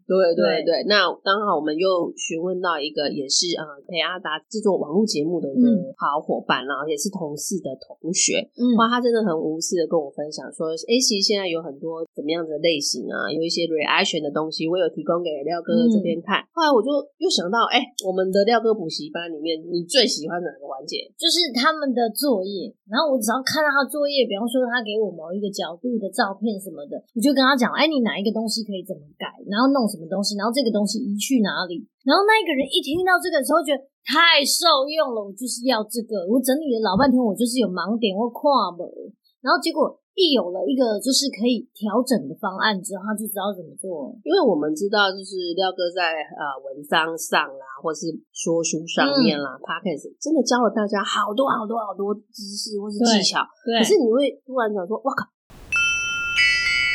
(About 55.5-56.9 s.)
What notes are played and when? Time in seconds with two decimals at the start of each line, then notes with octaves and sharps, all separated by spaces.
55.72 F6 E7
56.36 B6 C#7 D7 E7 F#7
56.66 C7